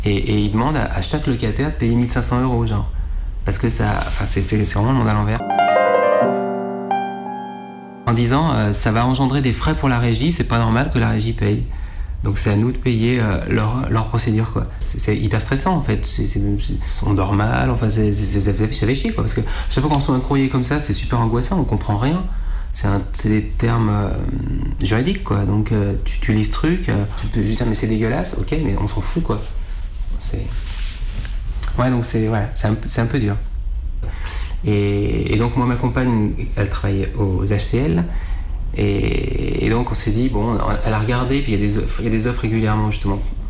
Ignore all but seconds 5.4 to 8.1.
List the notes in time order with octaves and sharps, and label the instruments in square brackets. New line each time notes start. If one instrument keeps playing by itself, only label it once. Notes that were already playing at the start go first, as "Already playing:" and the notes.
Already playing: [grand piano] G2 F3 G#3 F5
G5
F5
D#5
C5
B4
C5
D5
D#5
B2 G3 F5
G5
G#5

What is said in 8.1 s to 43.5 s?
En disant, euh, ça va engendrer des frais pour la régie, c'est pas normal que la régie paye. Donc c'est à nous de payer euh, leur, leur procédure, quoi. C'est hyper stressant, en fait. C'est- c'est- c'est- on dort mal, enfin, ça fait chier, quoi. Parce que chaque fois qu'on reçoit un courrier comme ça, c'est super angoissant, on comprend rien. C'est des termes euh, juridiques, quoi. Donc euh, tu, lis ce truc, tu peux juste dire, mais c'est dégueulasse, ok, mais on s'en fout, quoi. C'est. Ouais, donc c'est voilà, un, un peu dur. Et, et donc moi, ma compagne, elle travaille aux HCL. Et, donc on s'est dit, bon, elle a regardé, puis il y a des offres, régulièrement justement.